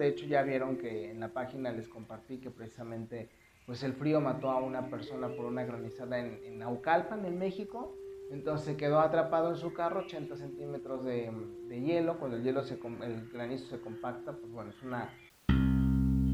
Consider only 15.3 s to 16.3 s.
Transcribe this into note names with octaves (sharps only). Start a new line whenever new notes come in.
C2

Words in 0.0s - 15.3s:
De hecho ya vieron que en la página les compartí que precisamente pues el frío mató a una persona por una granizada en, en Naucalpan, en México. Entonces quedó atrapado en su carro, 80 centímetros de, de hielo. Cuando el hielo se, el granizo se compacta, pues bueno, es una,